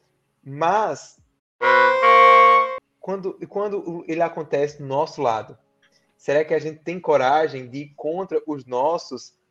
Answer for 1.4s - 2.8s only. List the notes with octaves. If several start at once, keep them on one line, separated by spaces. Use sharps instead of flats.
B2 B4 C5
A#3 C#6